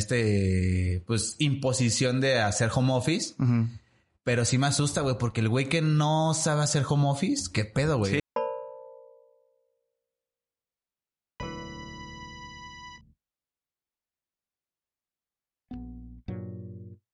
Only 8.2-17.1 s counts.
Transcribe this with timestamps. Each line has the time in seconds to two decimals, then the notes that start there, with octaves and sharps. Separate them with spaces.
8.36 A#4 C5 D5 A5 B5
11.40 E1 D2 E3 F#3 B4 B5
15.71 A#1 E2 B3
16.28 G2 A#2 F#3